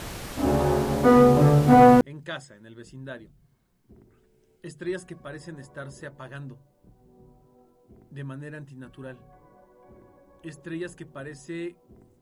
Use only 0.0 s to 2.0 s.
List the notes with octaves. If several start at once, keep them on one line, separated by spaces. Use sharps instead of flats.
D2 C#3
D2 C#3 B3
D3
B2 B3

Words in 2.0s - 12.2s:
en casa, en el vecindario. Estrellas que parecen estarse apagando de manera antinatural. Estrellas que parece